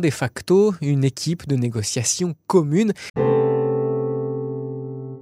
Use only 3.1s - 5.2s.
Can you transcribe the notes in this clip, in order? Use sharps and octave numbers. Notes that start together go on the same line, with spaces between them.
C3 A3 B3 C#4 A4 C5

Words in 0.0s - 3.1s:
de facto une équipe de négociation commune